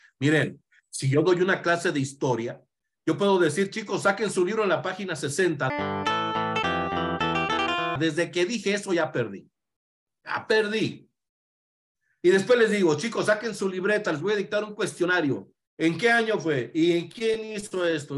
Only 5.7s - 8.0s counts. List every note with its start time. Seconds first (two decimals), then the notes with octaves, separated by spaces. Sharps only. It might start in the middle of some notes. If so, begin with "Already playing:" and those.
Already playing: D4
5.79 G2 D3
6.07 A2 E3 A4
6.35 A2 E3
6.56 A4
6.63 F2 E3 G4
6.92 F2 E3
7.20 E2 E3 A4
7.35 G4
7.49 E2 E3 A4
7.59 G4
7.68 F4
7.78 E3